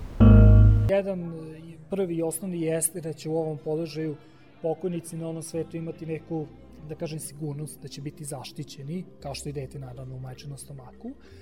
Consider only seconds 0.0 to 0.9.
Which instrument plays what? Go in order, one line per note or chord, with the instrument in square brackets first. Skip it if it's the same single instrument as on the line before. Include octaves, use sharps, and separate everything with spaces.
[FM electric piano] G#1 G#2 A#3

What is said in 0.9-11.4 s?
Jedan, prvi i osnovni jeste da će u ovom položaju pokojnici na onom svetu imati neku da kažem sigurnost da će biti zaštićeni, kao što i dete naravno u majčinom stomaku,